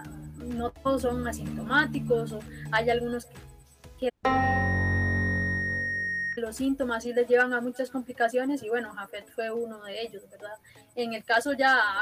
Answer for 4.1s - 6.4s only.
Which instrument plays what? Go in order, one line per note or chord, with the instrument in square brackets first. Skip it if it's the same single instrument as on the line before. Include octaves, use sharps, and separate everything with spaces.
[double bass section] F#1 [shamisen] C4 [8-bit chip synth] A#6